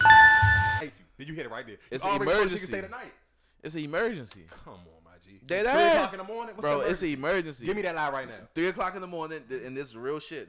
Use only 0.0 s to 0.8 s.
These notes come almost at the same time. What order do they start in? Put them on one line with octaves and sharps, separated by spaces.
F#6 A5 A6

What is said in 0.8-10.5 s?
Thank you. Did you hit it right there? It's you an already told her she emergency. could stay the night. it's an emergency, Come on, my G. Dead Three ass. o'clock in the morning, What's bro. the It's an emergency. Give me that lie right now. Three o'clock in the morning, th- and this is real shit.